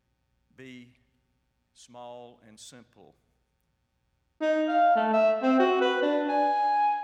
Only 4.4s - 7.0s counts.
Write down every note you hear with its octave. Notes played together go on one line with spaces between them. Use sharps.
D#4
F5
A3
E5
C4
F#4
B4
D4
G#5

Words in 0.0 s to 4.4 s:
be small and simple,